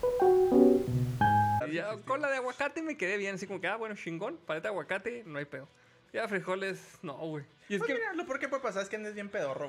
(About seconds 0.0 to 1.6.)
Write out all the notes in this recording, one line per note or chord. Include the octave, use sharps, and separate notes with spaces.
B4
F#4 G5
B3 C#4 F#4 G4
C#2 B2
G#2 G#5 G6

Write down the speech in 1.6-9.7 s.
si Ya, con la de aguacate me quedé bien, así como que, ah, bueno, chingón. Paleta de aguacate, no hay pedo. Ya frijoles, no, güey. Y es Pues que, mira, lo peor que puede pasar es que andes bien pedorro,